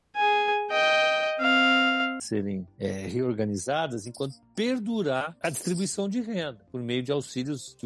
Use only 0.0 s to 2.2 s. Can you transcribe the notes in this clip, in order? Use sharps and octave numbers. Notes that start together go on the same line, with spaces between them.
G#4 G#5
D#5 G5
C4 F5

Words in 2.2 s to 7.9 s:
serem serem é, reorganizadas enquanto perdurar a distribuição de renda por meio de auxílios que